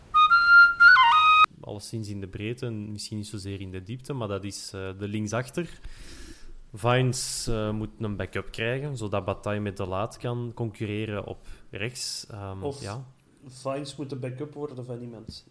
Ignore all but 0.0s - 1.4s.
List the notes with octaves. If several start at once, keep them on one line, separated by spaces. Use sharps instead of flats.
D#6
F6
F6
F#6
C6
A#5
D#6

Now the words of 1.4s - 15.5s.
alleszins in de breedte en misschien niet zozeer in de diepte, maar dat is eh, de linksachter. Vines eh, moet een backup krijgen, zodat Bataille met de laat kan concurreren op rechts. Ehm, Of- ja, Vines moet de backup worden van iemand.